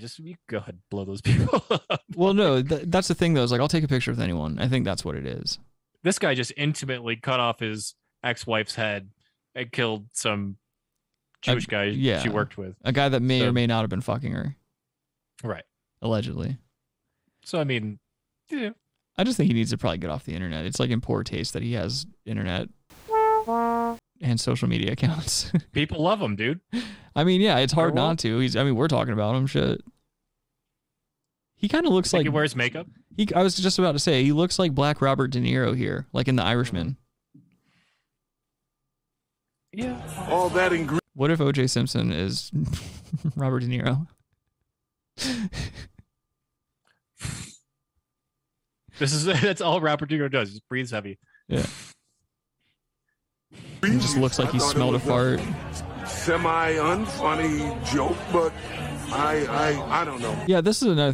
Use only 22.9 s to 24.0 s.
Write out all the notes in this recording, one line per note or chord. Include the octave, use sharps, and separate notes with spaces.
A4
A#3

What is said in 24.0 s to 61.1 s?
and social media accounts. People love him, dude. I mean, yeah, it's hard not to. He's. I mean, we're talking about him. Shit. He kind of looks Think like he wears makeup. He, I was just about to say he looks like Black Robert De Niro here, like in The Irishman. Yeah. All that ingredient. What if O.J. Simpson is Robert De Niro? This is that's all Robert De Niro does. He just breathes heavy. Yeah. He just looks like he smelled a fart. Semi unfunny joke, but I I I don't know. Yeah, this is another